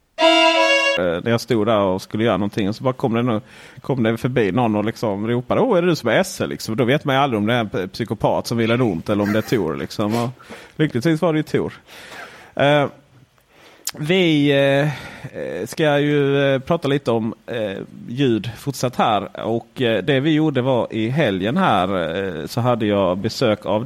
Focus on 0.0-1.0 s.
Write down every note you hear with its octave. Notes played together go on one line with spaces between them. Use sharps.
E4 F5
C#5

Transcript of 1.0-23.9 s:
Eh, där jag stod där och skulle göra någonting. Och så bara kom det, no- kom det förbi någon och liksom ropade Åh, är det du som är SL? Liksom. Då vet man ju aldrig om det är en psykopat som vill en ont eller om det är Tor. Liksom. Och lyckligtvis var det ju Tor. Eh, vi eh, ska ju eh, prata lite om eh, ljud fortsatt här. Och eh, det vi gjorde var i helgen här eh, så hade jag besök av